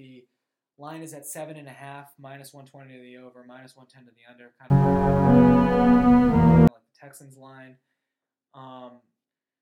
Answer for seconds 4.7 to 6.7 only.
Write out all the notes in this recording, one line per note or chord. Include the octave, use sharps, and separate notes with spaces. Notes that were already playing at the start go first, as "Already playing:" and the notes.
Already playing: F#2 C#3
B3
E2 B2 A#3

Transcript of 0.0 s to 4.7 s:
The line is at 7.5, minus 120 to the over, minus 110 to the under, kind